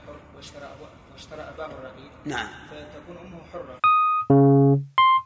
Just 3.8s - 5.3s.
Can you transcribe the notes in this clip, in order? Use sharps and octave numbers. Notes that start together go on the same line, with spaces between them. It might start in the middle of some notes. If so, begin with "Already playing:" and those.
D#6
C#3
C6